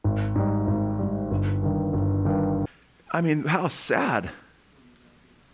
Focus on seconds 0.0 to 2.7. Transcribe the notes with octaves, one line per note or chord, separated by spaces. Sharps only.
G#1
G#2 G3
G#1
G#2 G3
G1
G2 D#3
G1
G2 D#3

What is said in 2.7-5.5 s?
I mean, how sad.